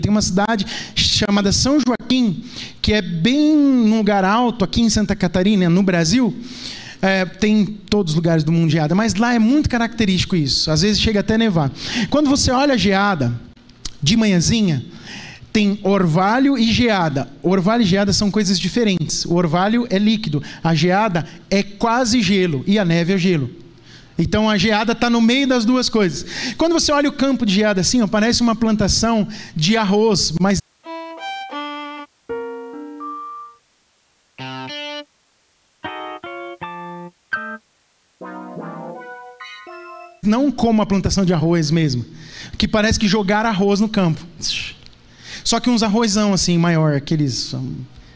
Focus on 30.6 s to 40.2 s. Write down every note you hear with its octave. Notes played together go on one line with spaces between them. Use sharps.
E4
G5
D4
C4 A#4
D4
D6
C3
D4
D#4 F#4 G#4 A4 D#5
F4 C#5
F3 A5 D6
A3 D#5 D#6 E6 G6
F#3 B3 D#4 F4
E3 F3 G#3 A#3 C4 D4
B4 F#5
C6 D#6 F#6 A#6 B6 C#7
F4 E5 E7